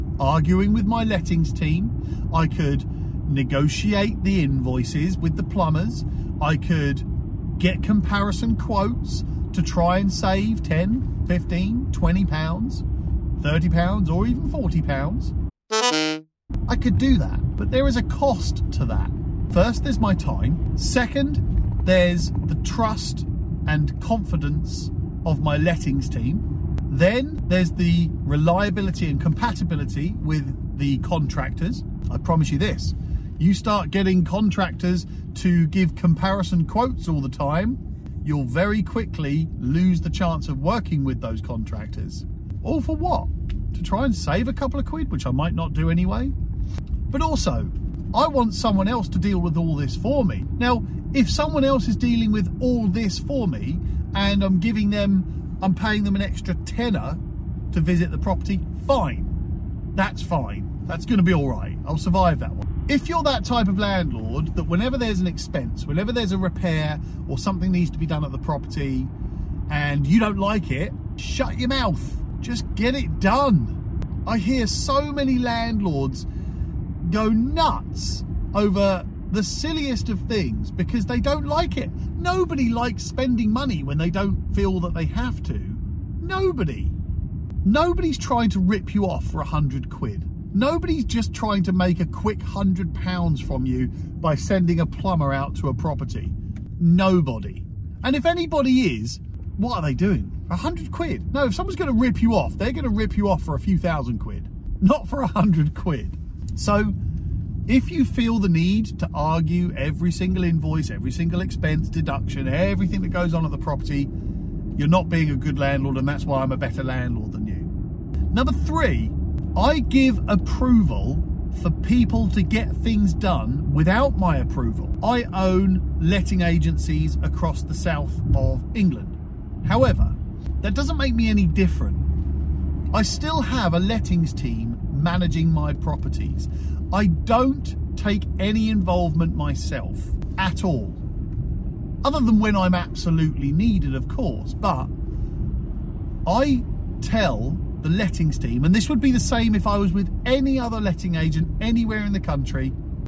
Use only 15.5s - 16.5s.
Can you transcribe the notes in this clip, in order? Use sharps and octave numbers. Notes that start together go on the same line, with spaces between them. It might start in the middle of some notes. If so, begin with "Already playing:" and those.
A3
B3
D#3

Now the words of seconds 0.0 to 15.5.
arguing with my lettings team. I could negotiate the invoices with the plumbers. I could get comparison quotes to try and save 10, 15, 20 pounds, 30 pounds, or even 40 pounds.